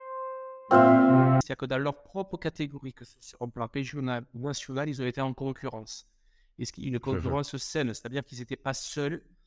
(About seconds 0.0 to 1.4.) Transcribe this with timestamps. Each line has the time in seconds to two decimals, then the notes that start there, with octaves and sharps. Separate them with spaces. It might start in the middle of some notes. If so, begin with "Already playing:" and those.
Already playing: C5
0.71 A#2 C4 F4 C5 E5
1.11 C3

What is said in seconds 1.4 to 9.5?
C'est-à-dire que dans leur propre catégorie, que ce soit en plan régional ou national, ils ont été en concurrence. Et ce une concurrence saine, c'est-à-dire qu'ils n'étaient pas seuls,